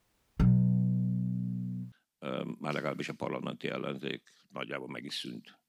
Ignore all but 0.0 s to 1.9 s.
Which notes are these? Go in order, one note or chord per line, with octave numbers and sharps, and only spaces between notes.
B2 F#3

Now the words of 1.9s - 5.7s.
már legalábbis a parlamenti ellenzék nagyjából meg is szűnt.